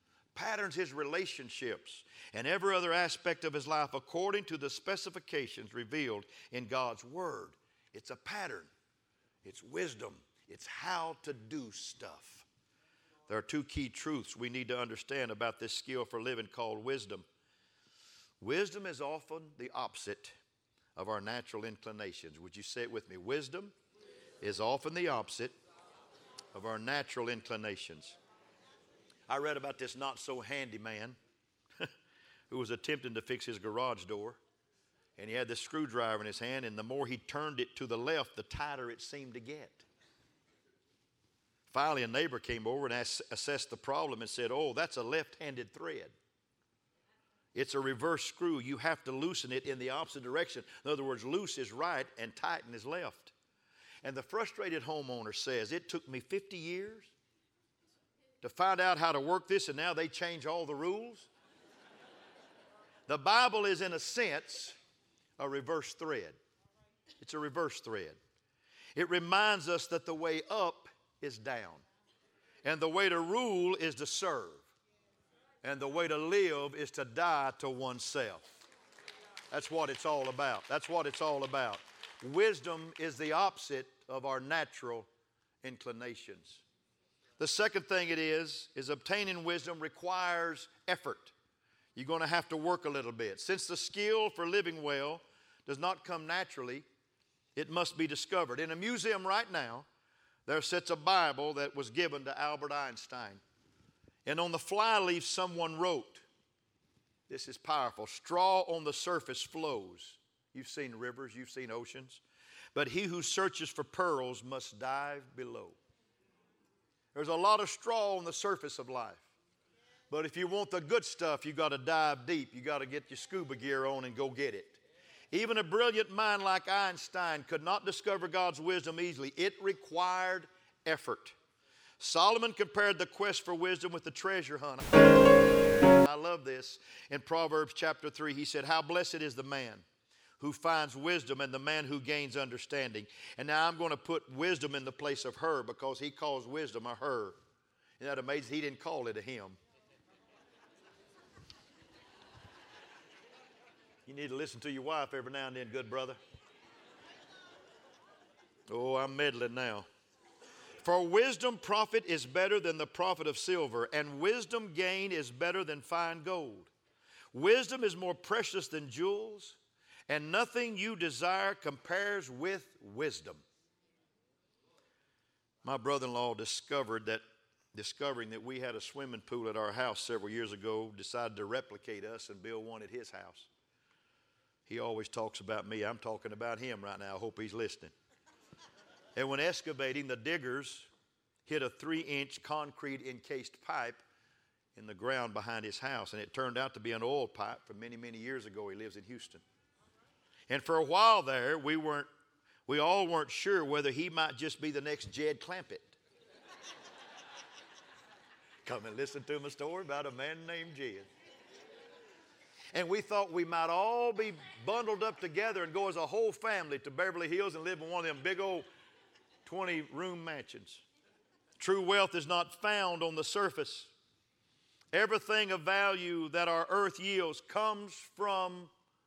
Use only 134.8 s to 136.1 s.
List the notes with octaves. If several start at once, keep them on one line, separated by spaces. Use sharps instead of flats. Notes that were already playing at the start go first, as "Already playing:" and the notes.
D#3 G#3 C#4 C#5
C5
C5
C#5
C#3 F#3 C#4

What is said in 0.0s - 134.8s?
patterns his relationships, and every other aspect of his life according to the specifications revealed in God's Word. It's a pattern, it's wisdom, it's how to do stuff. There are two key truths we need to understand about this skill for living called wisdom. Wisdom is often the opposite of our natural inclinations. Would you say it with me? Wisdom is often the opposite of our natural inclinations. I read about this not so handy man who was attempting to fix his garage door. And he had this screwdriver in his hand, and the more he turned it to the left, the tighter it seemed to get. Finally, a neighbor came over and assessed the problem and said, Oh, that's a left handed thread. It's a reverse screw. You have to loosen it in the opposite direction. In other words, loose is right and tighten is left. And the frustrated homeowner says, It took me 50 years to find out how to work this, and now they change all the rules. the Bible is, in a sense, a reverse thread. It's a reverse thread. It reminds us that the way up is down, and the way to rule is to serve. And the way to live is to die to oneself. That's what it's all about. That's what it's all about. Wisdom is the opposite of our natural inclinations. The second thing it is, is obtaining wisdom requires effort. You're going to have to work a little bit. Since the skill for living well does not come naturally, It must be discovered. In a museum right now, there sits a Bible that was given to Albert Einstein. And on the flyleaf, someone wrote, This is powerful straw on the surface flows. You've seen rivers, you've seen oceans. But he who searches for pearls must dive below. There's a lot of straw on the surface of life. But if you want the good stuff, you got to dive deep. You got to get your scuba gear on and go get it. Even a brilliant mind like Einstein could not discover God's wisdom easily. It required effort. Solomon compared the quest for wisdom with the treasure hunt.